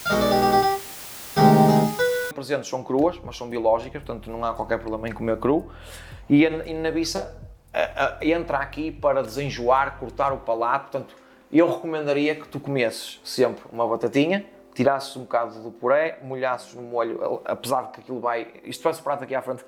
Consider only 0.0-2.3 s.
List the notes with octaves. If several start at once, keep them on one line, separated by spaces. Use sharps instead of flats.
F5
B1 B2 G#3 D#5
D5
G4
G4
G4
G4
D2 C3 D#3 G#3 G4
G#4
B4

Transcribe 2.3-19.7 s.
presentes, são cruas, mas são biológicas, portanto não há qualquer problema em comer cru. E a, a nabiça uh, uh, entra aqui para desenjoar, cortar o palato, portanto eu recomendaria que tu comesses sempre uma batatinha, tirasses um bocado do puré, molhasses no molho, apesar de que aquilo vai. Isto vai prato aqui à frente